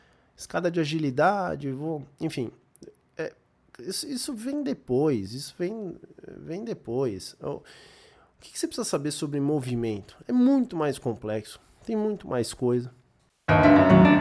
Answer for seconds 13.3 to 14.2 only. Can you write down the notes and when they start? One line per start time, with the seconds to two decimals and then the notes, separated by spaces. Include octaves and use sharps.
13.48 G1 D#2 D#4
13.63 D2 G2 E5
13.76 F#2
13.90 D#2 A2 F#3
14.05 D4